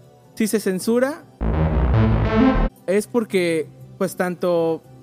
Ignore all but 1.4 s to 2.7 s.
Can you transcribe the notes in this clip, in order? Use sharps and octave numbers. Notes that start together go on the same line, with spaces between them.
A1
D#2
B1
A2
G#1
A3
C4
D#1